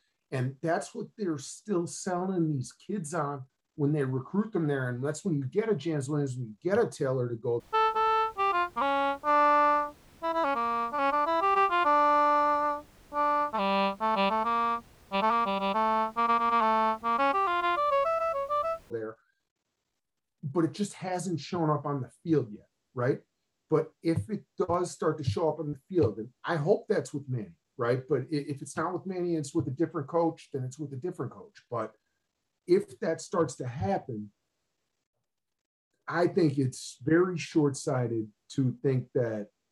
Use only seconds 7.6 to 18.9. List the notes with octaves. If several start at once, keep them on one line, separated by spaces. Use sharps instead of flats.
A4
A4
G4
F4
A#3
C#4
D4
E4
E4
C#4
A#3
D4
C#4
D4
E4
G4
G4
F4
D4
D4
A3
G3
A3
G3
A3
A#3
G3
A3
A#3
G3
G3
A3
A#3
A#3
A#3
A#3
A3
A#3
C#4
G4
F4
F4
D5
C#5
E5
E5
C#5
D5
E5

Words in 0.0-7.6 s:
And that's what they're still selling these kids on when they recruit them there. And that's when you get a James Williams, when you get a Taylor to go